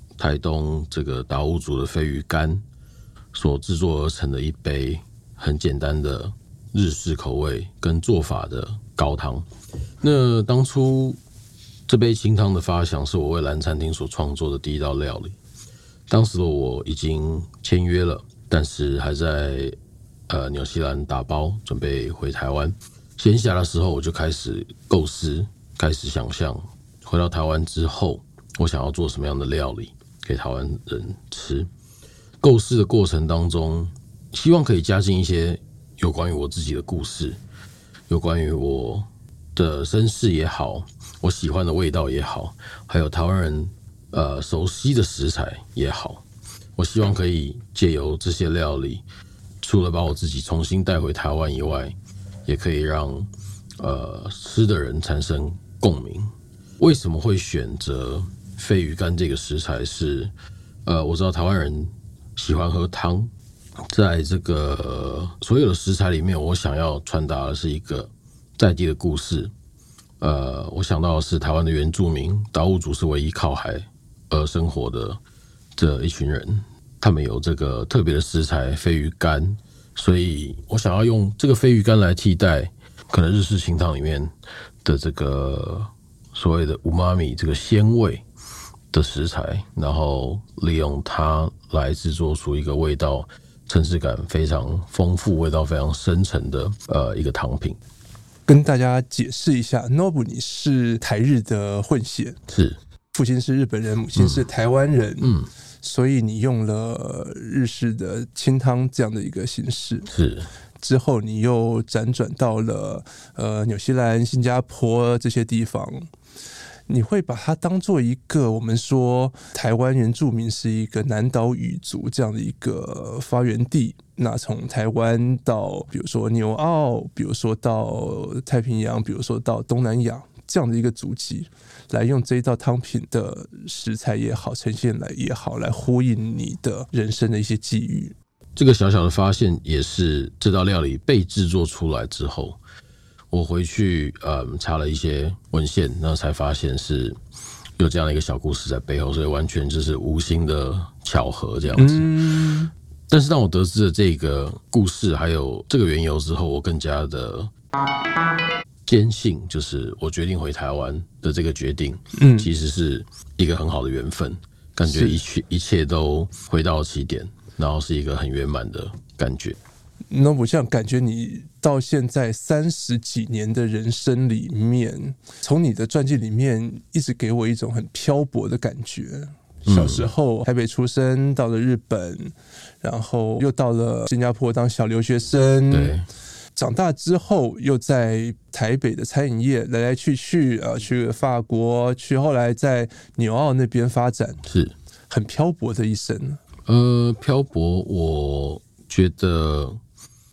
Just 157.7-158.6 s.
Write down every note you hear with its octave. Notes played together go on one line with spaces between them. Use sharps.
C#3
F#5
E4
E3
B4
F5